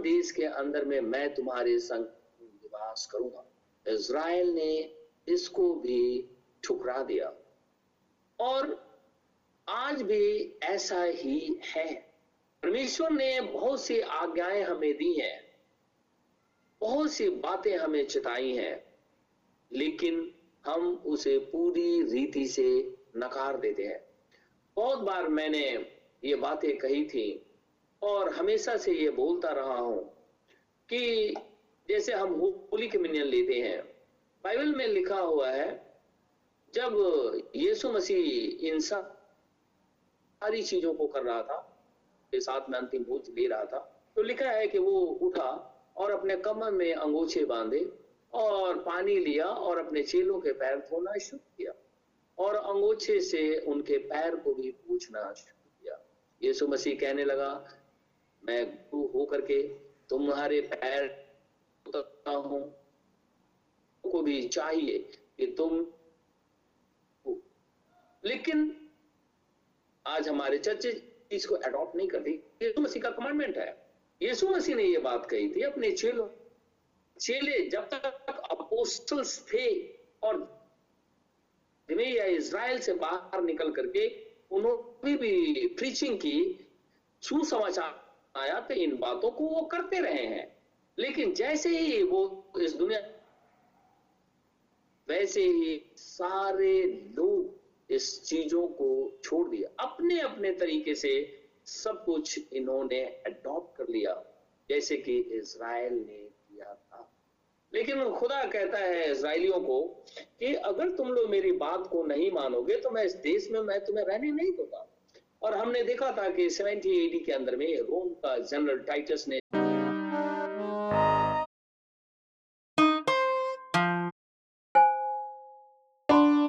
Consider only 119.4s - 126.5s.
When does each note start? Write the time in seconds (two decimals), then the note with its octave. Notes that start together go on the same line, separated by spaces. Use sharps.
119.53 C#3 G3 B3 D#4
120.09 D4
120.54 G#3
120.91 G#1 D#5 A#5
122.78 D#4
123.07 C5
123.74 F3
124.75 C5 G#5
126.09 D4 F#5 B5 C6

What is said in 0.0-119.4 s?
देश के अंदर में मैं तुम्हारे संग निवास करूँगा। इज़राइल ने इसको भी ठुकरा दिया। और आज भी ऐसा ही है। परमेश्वर ने बहुत सी आज्ञाएँ हमें दी हैं। बहुत सी बातें हमें चिताई हैं, लेकिन हम उसे पूरी रीति से नकार देते हैं। बहुत बार मैंने ये बातें कही थी और हमेशा से ये बोलता रहा हूँ कि जैसे हम होली के मिनियन लेते हैं, बाइबल में लिखा हुआ है, जब यीशु मसीह इन सारी चीज़ों को कर रहा था, साथ में अंतिम भोज ले रहा था तो लिखा है कि वो उठा और अपने कमर में अंगोछे बांधे और पानी लिया और अपने चेलों के पैर धोना शुरू किया और अंगोछे से उनके पैर को भी पूछना शुरू किया। यीशु मसीह कहने लगा, मैं गुरु होकर के तुम्हारे पैर हूँ। को भी चाहिए कि तुम लेकिन आज हमारे चर्चे इसको अडॉप्ट नहीं करती। यीशु मसीह का कमांडमेंट है। यीशु मसीह ने ये बात कही थी अपने चेलों चेले जब तक अपोस्टल्स थे और या इज़राइल से बाहर निकल करके उन्होंने भी प्रीचिंग की, सुसमाचार आया तो इन बातों को वो करते रहे हैं। लेकिन जैसे ही वो इस दुनिया वैसे ही सारे लोग इस चीज़ों को छोड़ दिया अपने अपने तरीके से सब कुछ इन्होंने अडॉप्ट कर लिया, जैसे कि इज़राइल ने किया था। लेकिन खुदा कहता है इसराइलियों को कि अगर तुम लोग मेरी बात को नहीं मानोगे तो मैं इस देश में, मैं तुम्हें रहने नहीं दूँगा। और हमने देखा था कि सेवेंटी एडी के अंदर में रोम का जनरल टाइटस ने